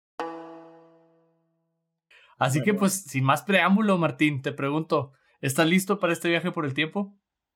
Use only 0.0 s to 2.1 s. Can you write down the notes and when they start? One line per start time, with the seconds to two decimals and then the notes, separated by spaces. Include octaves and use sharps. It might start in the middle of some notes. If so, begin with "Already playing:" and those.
0.19 E3